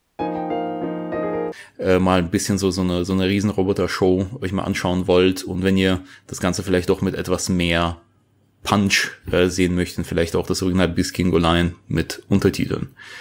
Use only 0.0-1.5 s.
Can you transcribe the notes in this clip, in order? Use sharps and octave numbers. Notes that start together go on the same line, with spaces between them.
F3 A#3 D#4 G#5
G5
F3 A#3 D#4 F5
F3 A#3 D#4
F3 A#3 D#4 D#5
G#4
A#4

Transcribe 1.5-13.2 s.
äh, mal ein bisschen so, so eine, so eine Riesenroboter-Show euch mal anschauen wollt und wenn ihr das Ganze vielleicht doch mit etwas mehr Punch äh, sehen möchten, vielleicht auch das Original Biskingo Line mit Untertiteln.